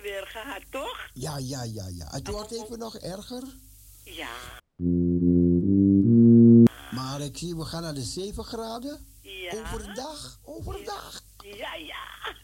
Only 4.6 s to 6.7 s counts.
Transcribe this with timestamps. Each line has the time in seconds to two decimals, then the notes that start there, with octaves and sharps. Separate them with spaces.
4.80 F2
5.21 F2
5.62 G2
6.04 A#2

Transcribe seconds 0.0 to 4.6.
weer gehad, toch? Ja, ja, ja, ja. Het wordt even nog erger. Ja.